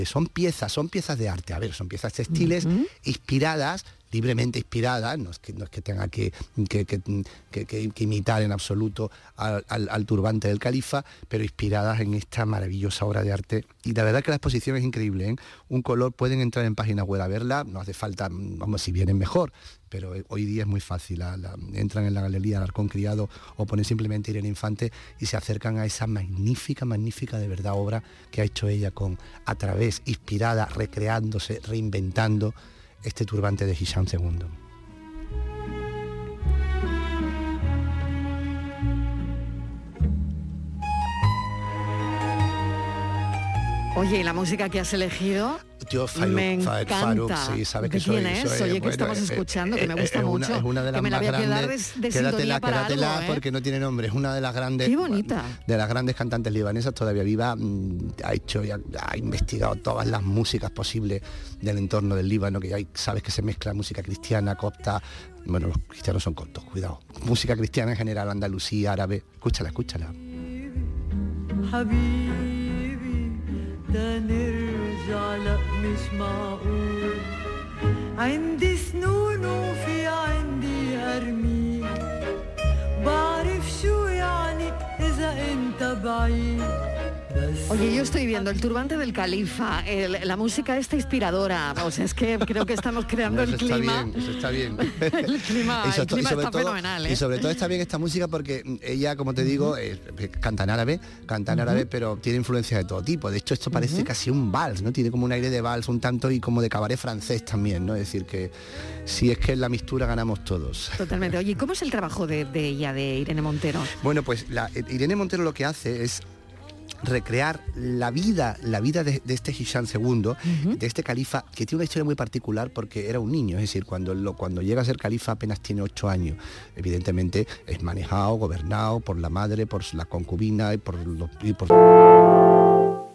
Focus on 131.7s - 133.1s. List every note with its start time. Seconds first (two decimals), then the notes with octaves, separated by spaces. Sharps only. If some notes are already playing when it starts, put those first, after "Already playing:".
Already playing: A2 F3 A3 A4
132.25 G4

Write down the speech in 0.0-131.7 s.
Son piezas, son piezas de arte, a ver, son piezas textiles inspiradas, libremente inspiradas, no es que, tenga que, imitar en absoluto al, turbante del califa, pero inspiradas en esta maravillosa obra de arte. Y la verdad que la exposición es increíble, ¿eh? Un color, pueden entrar en página web a verla, no hace falta, vamos, si vienen mejor, pero hoy día es muy fácil. entran en la galería del Arcón Criado o ponen simplemente Irene Infante y se acercan a esa magnífica, magnífica de verdad obra que ha hecho ella con a través, inspirada, recreándose, reinventando este turbante de Hisham II. Oye, ¿y la música que has elegido? Yo, Faruk, me encanta. Faruk, sí, sabe que soy, es? soy, Oye, que estamos eh, escuchando, que me eh, gusta mucho. Es una de las más grandes. De, de quédatela, quédatela ¿eh? porque no tiene nombre. Es una de las grandes. Qué bonita. De las grandes cantantes libanesas todavía viva. Mm, ha hecho, ha investigado todas las músicas posibles del entorno del Líbano, que hay, sabes que se mezcla música cristiana, copta. Bueno, los cristianos son coptos, cuidado. Música cristiana en general, andalucía, árabe. Escúchala, escúchala. نرجع لا مش معقول. عندي سنون وفي عندي أرميل بعرف شو يعني إذا أنت بعيد. Oye, yo estoy viendo el turbante del califa, el- la música esta inspiradora. O sea, es que creo que estamos creando el Eso está clima. bien, eso está bien. El clima, sobre el clima está todo- fenomenal, ¿eh? Y sobre todo está bien esta música porque ella, como te digo, eh, canta en árabe, canta en árabe, pero tiene influencia de todo tipo. De hecho, esto parece casi un vals, ¿no? Tiene como un aire de vals un tanto y como de cabaret francés también, ¿no? Es decir, que si es que en la mistura ganamos todos. Totalmente. Oye, ¿y ¿cómo es el trabajo de, de ella, de Irene Montero? Bueno, pues la- Irene Montero lo que hace es recrear la vida, la vida de, de este Hisham II, de este califa, que tiene una historia muy particular porque era un niño, es decir, cuando, lo, cuando llega a ser califa apenas tiene ocho años. Evidentemente es manejado, gobernado por la madre, por la concubina y por, los- y por